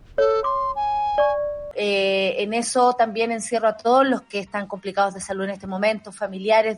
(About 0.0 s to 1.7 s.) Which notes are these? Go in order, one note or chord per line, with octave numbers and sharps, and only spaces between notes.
A4 C#5
C6 D6
G#5
D5 C#6